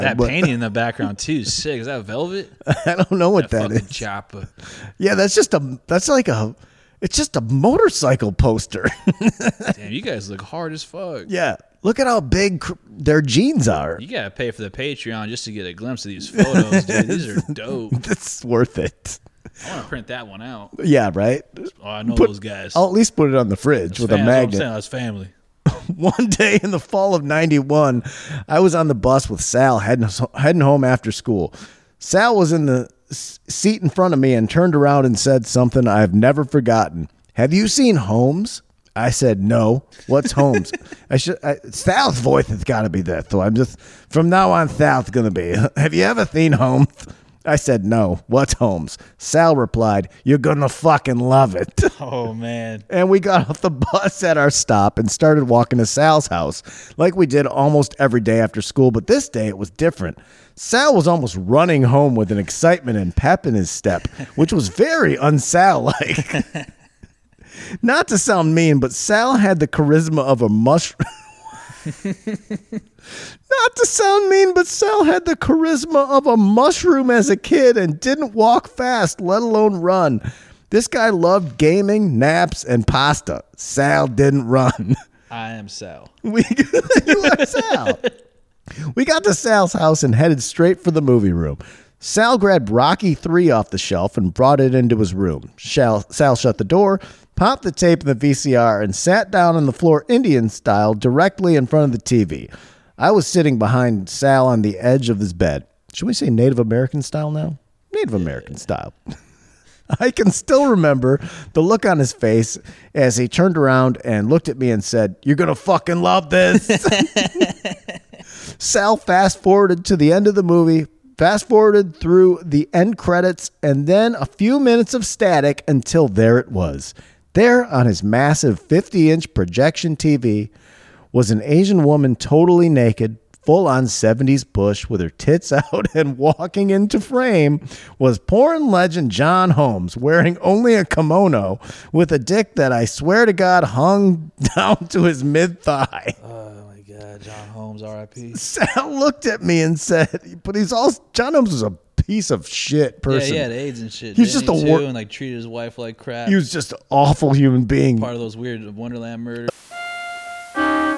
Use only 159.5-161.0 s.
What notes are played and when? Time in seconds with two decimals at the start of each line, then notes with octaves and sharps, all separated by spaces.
159.73 F5
160.56 C#4 D#4 G4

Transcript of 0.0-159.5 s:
That but painting in the background too is sick. Is that velvet? I don't know what that Fucking is. chopper. Yeah, that's just a that's like a it's just a motorcycle poster. Damn, you guys look hard as fuck. yeah. Look at how big cr- their jeans are. You gotta pay for the Patreon just to get a glimpse of these photos, dude. These are dope. That's worth it. I want to print that one out. Yeah, right. Oh, I know Put- those guys. I'll at least put it on the fridge with a Fam- that's I'm magnet. That's family. One day in the fall of 91, I was on the bus with Sal heading, heading home after school. Sal was in the seat in front of me and turned around and said something I've never forgotten. Have you seen Holmes? I said, no. What's Holmes? I should, I, Sal's voice has got to be that. So I'm just, from now on, Sal's going to be, have you ever seen Holmes? I said, no. What's Holmes? Sal replied, you're going to fucking love it. Oh man. And we got off the bus at our stop and started walking to Sal's house like we did almost every day after school. But this day it was different. Sal was almost running home with an excitement and pep in his step, which was very unsal like. Not to sound mean, but Sal had the charisma of a mushroom. Not to sound mean, but Sal had the charisma of a mushroom as a kid and didn't walk fast, let alone run. This guy loved gaming, naps, and pasta. Sal didn't run. I am Sal. We, you are Sal. We got to Sal's house and headed straight for the movie room. Sal grabbed Rocky 3 off the shelf and brought it into his room. Sal, Sal shut the door, popped the tape in the VCR, and sat down on the floor Indian style directly in front of the TV. I was sitting behind Sal on the edge of his bed. Should we say Native American style now? Native American style. I can still remember the look on his face as he turned around and looked at me and said, You're going to fucking love this. Sal fast forwarded to the end of the movie, fast forwarded through the end credits, and then a few minutes of static until there it was. There on his massive 50 inch projection TV was an Asian woman totally naked, full on 70s bush with her tits out and walking into frame was porn legend John Holmes wearing only a kimono with a dick that I swear to God hung down to his mid thigh. Oh my God, John Holmes, R.I.P. Sal looked at me and said, but he's all, John Holmes was a piece of shit person. Yeah, he had AIDS and shit. He was just he, a wor- and like treated his wife like crap. He was just an awful human being. part of those weird Wonderland murders.